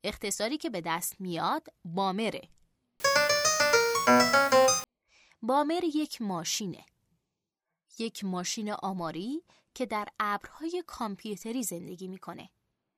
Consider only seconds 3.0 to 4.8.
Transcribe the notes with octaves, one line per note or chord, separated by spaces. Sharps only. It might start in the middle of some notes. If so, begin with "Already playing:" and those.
C#5
D4
D5
D#5
D4
A#4
C#6
B2
E5
C#4
C4
D#6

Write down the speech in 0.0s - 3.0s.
اختصاری که به دست میاد بامره.